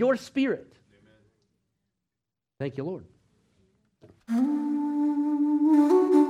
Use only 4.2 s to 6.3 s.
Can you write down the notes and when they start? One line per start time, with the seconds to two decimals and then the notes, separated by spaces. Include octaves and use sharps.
4.29 A#3
4.39 C4
4.45 D4
5.65 D#4
5.74 D4
5.90 F#4
6.12 D4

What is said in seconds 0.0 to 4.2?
your spirit. Amen. Thank you, Lord.